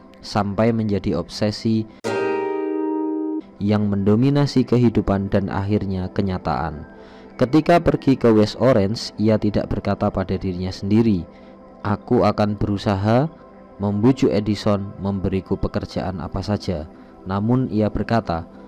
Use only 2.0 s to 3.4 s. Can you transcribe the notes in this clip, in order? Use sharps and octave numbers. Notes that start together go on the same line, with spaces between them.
D#4 G4 G#4 A#4 D#5